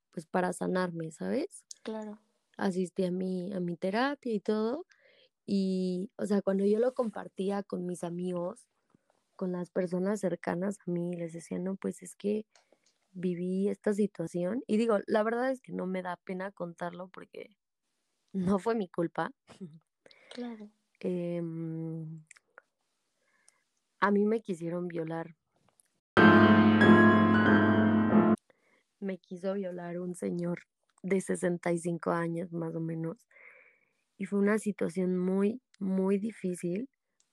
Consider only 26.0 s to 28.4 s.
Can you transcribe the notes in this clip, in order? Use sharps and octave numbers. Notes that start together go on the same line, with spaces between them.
G#2 F3 A3 G6
G#2 F3 A3 G#6
F#6
G#2 F3 A3 G6
G#2 F3 A3